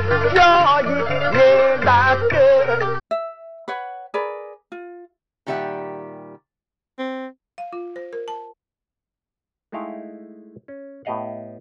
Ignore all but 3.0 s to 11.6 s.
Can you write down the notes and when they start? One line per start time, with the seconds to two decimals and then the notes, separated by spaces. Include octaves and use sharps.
3.11 E5
3.68 B4 C#5 F#5
4.14 G#4 A#4 B4 D5
4.72 F4
5.46 A#2 D#3 G3 G4 E5 F#5
6.99 C4
7.58 F5
7.73 F4
7.96 C5
8.13 A#4
8.28 A5
9.72 G#3 A3 D#4 E4 F5 G5
10.68 C#4
11.05 A2 B3 G4 D#5 F5 F#5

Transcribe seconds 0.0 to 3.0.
叫一越大个，